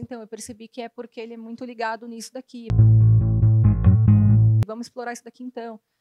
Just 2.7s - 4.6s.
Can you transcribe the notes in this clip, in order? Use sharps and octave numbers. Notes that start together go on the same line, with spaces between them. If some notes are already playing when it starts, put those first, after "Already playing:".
Already playing: A1
A2
A1
A2
A2
A1 G#2 G#3
F#2 A2 F#3
A1 G#2 G#3
A2